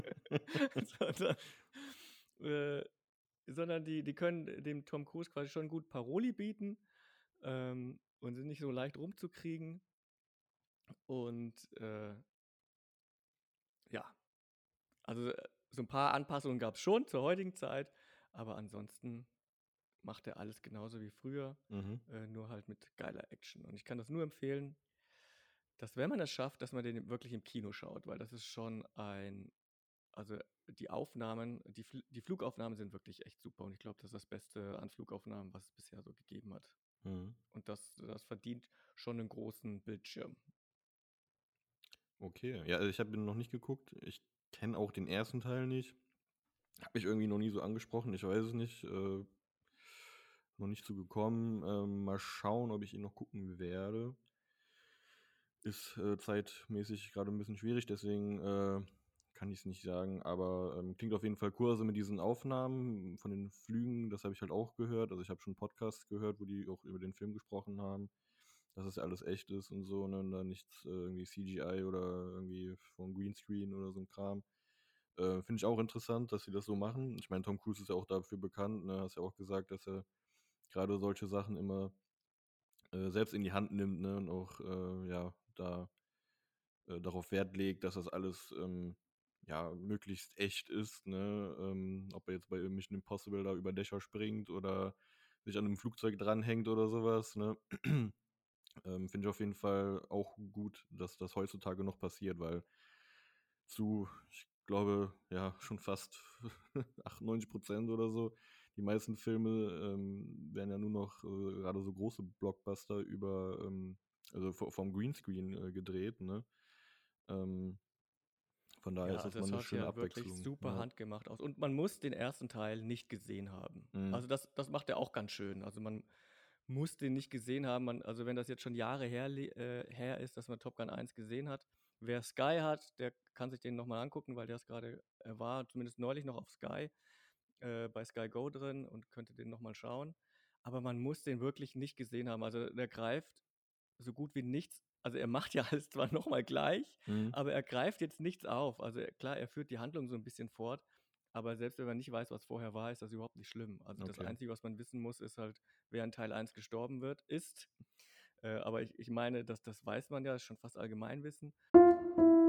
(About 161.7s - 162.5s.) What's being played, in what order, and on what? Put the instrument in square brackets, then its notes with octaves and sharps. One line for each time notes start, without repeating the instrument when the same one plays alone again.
[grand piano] F4
E4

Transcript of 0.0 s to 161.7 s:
sondern, äh, sondern die, die können dem Tom Cruise quasi schon gut Paroli bieten ähm, und sind nicht so leicht rumzukriegen. Und äh, ja, also äh, so ein paar Anpassungen gab es schon zur heutigen Zeit, aber ansonsten macht er alles genauso wie früher, Mhm. äh, nur halt mit geiler Action. Und ich kann das nur empfehlen, dass wenn man es schafft, dass man den wirklich im Kino schaut, weil das ist schon ein, also die Aufnahmen, die, Fl die Flugaufnahmen sind wirklich echt super und ich glaube, das ist das Beste an Flugaufnahmen, was es bisher so gegeben hat. Mhm. Und das, das verdient schon einen großen Bildschirm. Okay. Ja, also ich habe ihn noch nicht geguckt. Ich kenne auch den ersten Teil nicht. Habe mich irgendwie noch nie so angesprochen. Ich weiß es nicht. Äh, noch nicht so gekommen. Ähm, mal schauen, ob ich ihn noch gucken werde. Ist äh, zeitmäßig gerade ein bisschen schwierig, deswegen äh, kann ich es nicht sagen. Aber ähm, klingt auf jeden Fall cool. Mit diesen Aufnahmen von den Flügen, das habe ich halt auch gehört. Also ich habe schon Podcasts gehört, wo die auch über den Film gesprochen haben dass es alles echt ist und so, ne, und da nichts äh, irgendwie CGI oder irgendwie vom Greenscreen oder so ein Kram. Äh, Finde ich auch interessant, dass sie das so machen. Ich meine, Tom Cruise ist ja auch dafür bekannt, ne, hast ja auch gesagt, dass er gerade solche Sachen immer äh, selbst in die Hand nimmt, ne, und auch, äh, ja, da äh, darauf Wert legt, dass das alles, ähm, ja, möglichst echt ist, ne, ähm, ob er jetzt bei Mission Impossible da über Dächer springt oder sich an einem Flugzeug dranhängt oder sowas, ne. Ähm, Finde ich auf jeden Fall auch gut, dass das heutzutage noch passiert, weil zu, ich glaube, ja, schon fast 98 Prozent oder so, die meisten Filme ähm, werden ja nur noch äh, gerade so große Blockbuster über, ähm, also vom Greenscreen äh, gedreht, ne? Ähm, von daher Ja, ist das, das mal eine schöne ja wirklich Abwechslung. super Ja. handgemacht aus. Und man muss den ersten Teil nicht gesehen haben. Mhm. Also das, das macht er auch ganz schön. Also man muss den nicht gesehen haben. Man, also wenn das jetzt schon Jahre her, äh, her ist, dass man Top Gun 1 gesehen hat, wer Sky hat, der kann sich den nochmal angucken, weil der ist gerade, er war zumindest neulich noch auf Sky, äh, bei Sky Go drin und könnte den nochmal schauen. Aber man muss den wirklich nicht gesehen haben. Also der greift so gut wie nichts. Also er macht ja alles zwar nochmal gleich, Mhm. aber er greift jetzt nichts auf. Also klar, er führt die Handlung so ein bisschen fort, aber selbst wenn man nicht weiß, was vorher war, ist das überhaupt nicht schlimm. Also das Okay. Einzige, was man wissen muss, ist halt, wer in Teil 1 gestorben wird, ist. Äh, aber ich, ich meine, das, das weiß man ja, das ist schon fast Allgemeinwissen.